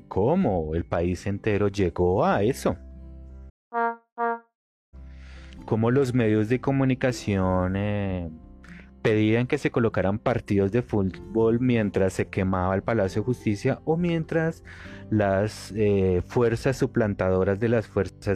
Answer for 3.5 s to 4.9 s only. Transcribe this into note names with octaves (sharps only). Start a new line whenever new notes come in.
A#3
A#3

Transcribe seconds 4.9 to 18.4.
Cómo los medios de comunicación eh, pedían que se colocaran partidos de fútbol mientras se quemaba el Palacio de Justicia o mientras las eh, fuerzas suplantadoras de las fuerzas